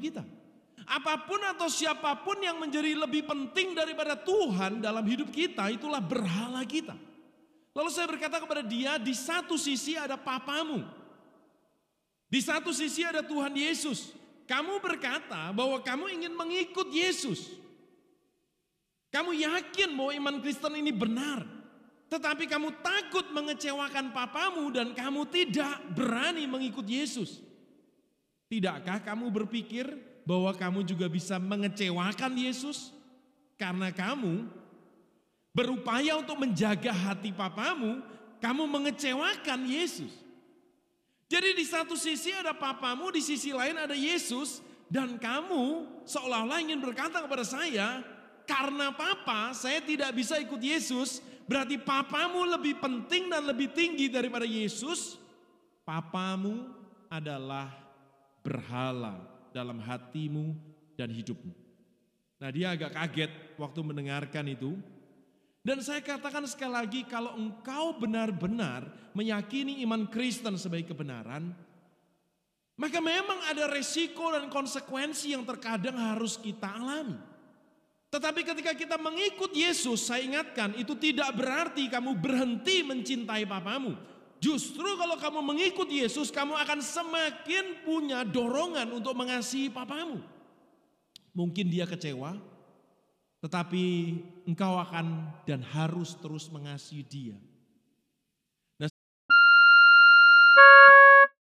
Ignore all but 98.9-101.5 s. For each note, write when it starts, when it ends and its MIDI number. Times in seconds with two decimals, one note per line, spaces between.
99.30 100.87 89
100.57 101.23 73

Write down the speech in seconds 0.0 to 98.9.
kita. Apa pun atau siapa pun yang menjadi lebih penting daripada Tuhan dalam hidup kita itulah berhala kita. Lalu saya berkata kepada dia, di satu sisi ada papamu. Di satu sisi ada Tuhan Yesus. Kamu berkata bahwa kamu ingin mengikut Yesus. Kamu yakin bahwa iman Kristen ini benar. Tetapi kamu takut mengecewakan papamu dan kamu tidak berani mengikut Yesus. Tidakkah kamu berpikir bahwa kamu juga bisa mengecewakan Yesus karena kamu berupaya untuk menjaga hati papamu, kamu mengecewakan Yesus. Jadi di satu sisi ada papamu, di sisi lain ada Yesus dan kamu seolah-olah ingin berkata kepada saya, karena papa saya tidak bisa ikut Yesus, berarti papamu lebih penting dan lebih tinggi daripada Yesus. Papamu adalah berhala dalam hatimu dan hidupmu. Nah dia agak kaget waktu mendengarkan itu. Dan saya katakan sekali lagi kalau engkau benar-benar meyakini iman Kristen sebagai kebenaran. Maka memang ada resiko dan konsekuensi yang terkadang harus kita alami. Tetapi ketika kita mengikut Yesus, saya ingatkan itu tidak berarti kamu berhenti mencintai papamu. Justru kalau kamu mengikut Yesus, kamu akan semakin punya dorongan untuk mengasihi papamu. Mungkin dia kecewa, tetapi engkau akan dan harus terus mengasihi dia. Nah